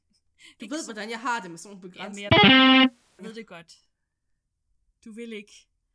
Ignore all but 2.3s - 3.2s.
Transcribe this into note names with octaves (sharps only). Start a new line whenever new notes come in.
E4
G#4
G3
C4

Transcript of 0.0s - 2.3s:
Du ved, hvordan jeg har det med sådan nogle ja men begrænsninger.